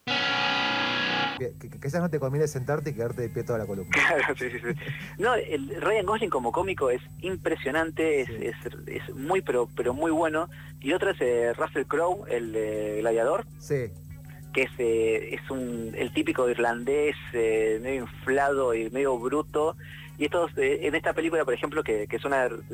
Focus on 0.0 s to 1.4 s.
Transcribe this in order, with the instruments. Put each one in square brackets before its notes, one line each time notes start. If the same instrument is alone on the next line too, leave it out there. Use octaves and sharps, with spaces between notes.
[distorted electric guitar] B3 C#4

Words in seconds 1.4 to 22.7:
de pie. Que, quizás no te conviene sentarte y quedarte de pie toda la columna. Claro, sí, sí, sí. No, el Ryan Gosling como cómico es impresionante, es, es, es muy, pero, pero muy bueno. Y otro es Russell Crowe, el gladiador, Sí. que es, eh, es un, el típico irlandés, eh, medio inflado y medio bruto. Y estos, eh, en esta película, por ejemplo, que, que es una,